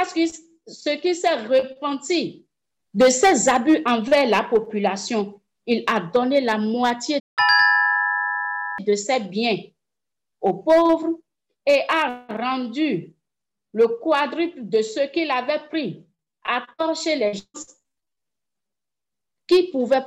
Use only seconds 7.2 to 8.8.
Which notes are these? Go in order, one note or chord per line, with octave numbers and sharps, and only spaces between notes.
G#5 B5 E6 A6
G#6
A6